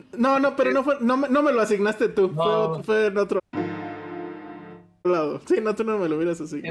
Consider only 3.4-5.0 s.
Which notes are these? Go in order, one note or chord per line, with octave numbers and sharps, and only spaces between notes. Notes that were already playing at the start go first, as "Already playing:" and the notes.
G#2 D3 D#3 F3